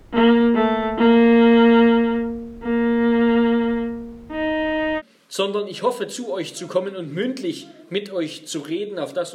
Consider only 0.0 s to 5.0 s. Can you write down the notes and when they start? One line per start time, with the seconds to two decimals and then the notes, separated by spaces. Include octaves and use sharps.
0.13 A#3
0.55 A3
0.97 A#3
2.64 A#3
4.32 D#4